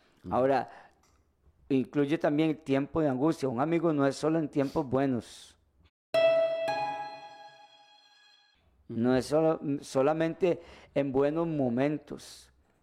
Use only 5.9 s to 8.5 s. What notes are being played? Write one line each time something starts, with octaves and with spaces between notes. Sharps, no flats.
E5
G#5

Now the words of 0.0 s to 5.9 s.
Ahora, incluye también el tiempo de angustia. Un amigo no es solo en tiempos buenos.